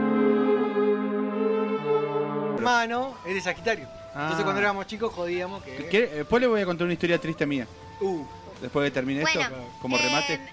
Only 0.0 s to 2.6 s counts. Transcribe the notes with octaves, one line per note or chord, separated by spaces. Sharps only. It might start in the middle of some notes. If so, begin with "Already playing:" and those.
Already playing: D3 A3 C4 G#4
G#3 C4
A4
D3 G#3 D4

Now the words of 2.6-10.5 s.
hermano es de Sagitario. Entonces Ah. cuando éramos chicos jodíamos que. ¿Qué- Después le voy a contar una historia triste mía. Uh, Después de que termine Bueno, esto, como eh, remate.